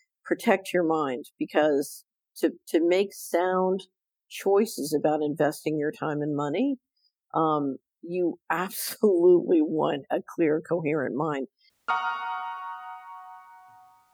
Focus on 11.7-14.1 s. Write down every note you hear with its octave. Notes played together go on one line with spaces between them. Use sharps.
F#5 A#5 C#6 D#6 F6